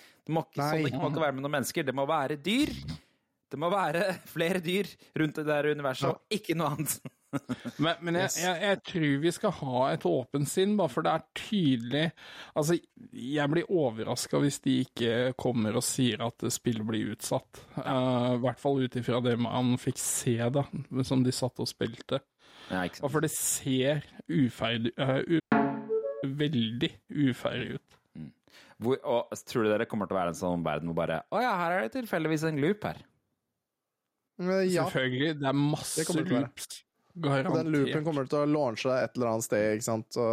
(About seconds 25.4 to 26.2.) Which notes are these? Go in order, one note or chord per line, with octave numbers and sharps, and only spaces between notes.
C#3 A3
A4
C#5